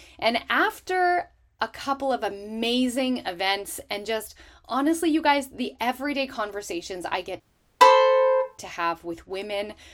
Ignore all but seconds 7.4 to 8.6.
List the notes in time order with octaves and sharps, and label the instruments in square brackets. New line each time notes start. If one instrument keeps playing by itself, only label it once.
[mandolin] A4 C5 B5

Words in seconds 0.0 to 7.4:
And after a couple of amazing events and just honestly, you guys, the everyday conversations I get